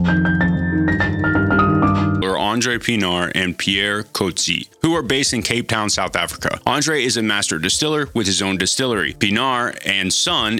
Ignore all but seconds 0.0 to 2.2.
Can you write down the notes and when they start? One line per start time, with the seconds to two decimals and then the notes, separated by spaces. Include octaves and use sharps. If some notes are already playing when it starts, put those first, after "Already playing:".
Already playing: F2
0.08 D#3 G6
0.25 D#3 G6
0.41 F2 A6
0.56 F2
0.72 D#3
0.88 G2 A#6
1.00 A6
1.04 D#3
1.19 D#3 F6
1.35 G2 F6
1.51 G2 F6
1.59 D#6
1.67 D#3
1.82 G2 D6
1.98 D#3